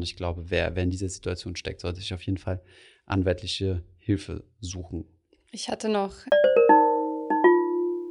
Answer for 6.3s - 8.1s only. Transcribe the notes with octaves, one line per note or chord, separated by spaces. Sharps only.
D5
C5
A#4
D#4
D#4
F4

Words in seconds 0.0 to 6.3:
ich glaube, wer, wer in dieser Situation steckt, sollte sich auf jeden Fall anwaltliche Hilfe suchen. Ich hatte noch